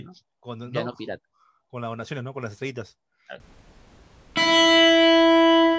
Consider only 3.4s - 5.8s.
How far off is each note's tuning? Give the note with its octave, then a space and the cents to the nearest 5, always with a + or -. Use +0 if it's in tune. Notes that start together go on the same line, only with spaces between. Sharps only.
E4 +5